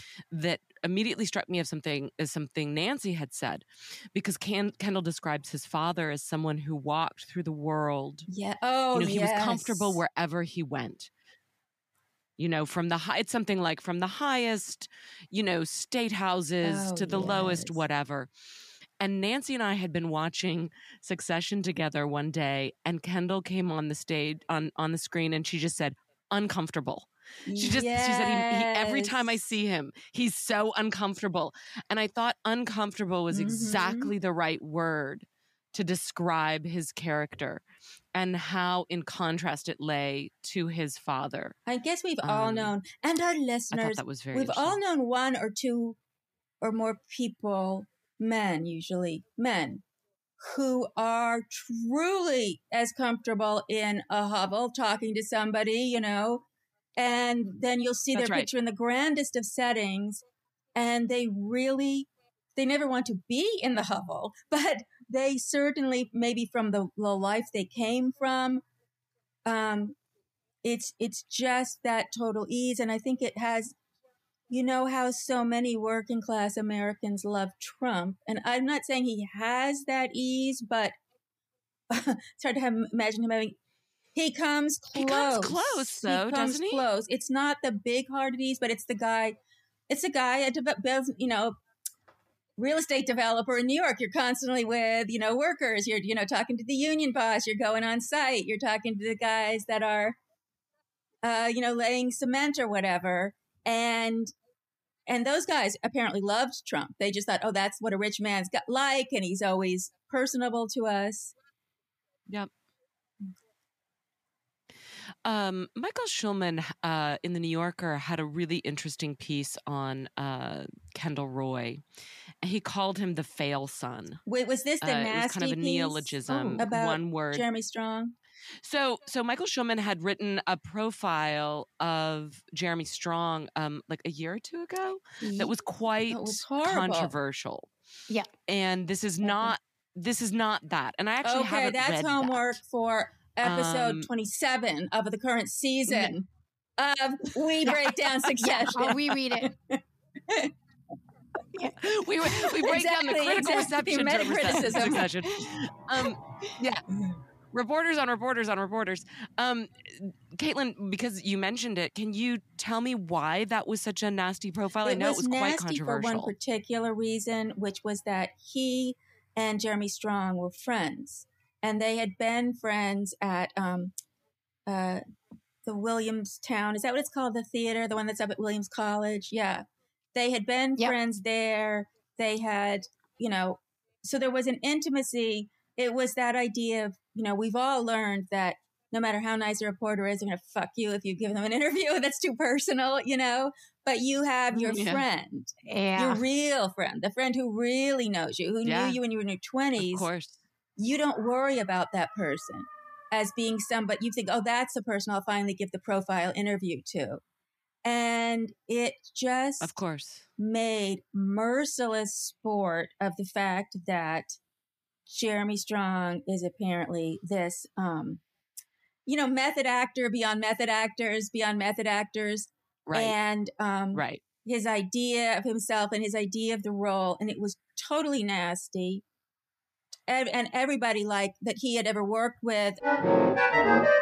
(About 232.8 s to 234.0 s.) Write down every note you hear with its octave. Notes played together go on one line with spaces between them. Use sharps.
C#4 D4 B4
A2 C3 D#3 F3 F#3
B4 C#5 G5 A5
E2 D3 D#3 E5 A#5
E2 A2 F#3 A#3 G#4 C5
C5 D5 D#5